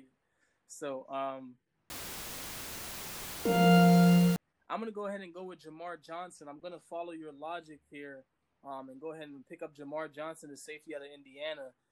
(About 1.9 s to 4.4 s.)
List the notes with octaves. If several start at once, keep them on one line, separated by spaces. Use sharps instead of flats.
F3 A#4 F5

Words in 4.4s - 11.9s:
I'm gonna go ahead and go with Jamar Johnson. I'm gonna follow your logic here um, and go ahead and pick up Jamar Johnson, the safety out of Indiana.